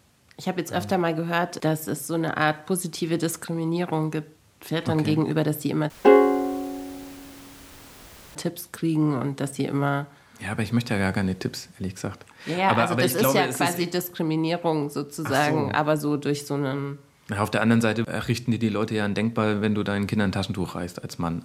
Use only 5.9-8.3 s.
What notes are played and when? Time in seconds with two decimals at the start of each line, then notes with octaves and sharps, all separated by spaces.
6.05 C#4 F#4 G#4 C5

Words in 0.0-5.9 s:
Ich habe jetzt öfter mal gehört, dass es so eine Art positive Diskriminierung gibt Vätern okay. gegenüber, dass die immer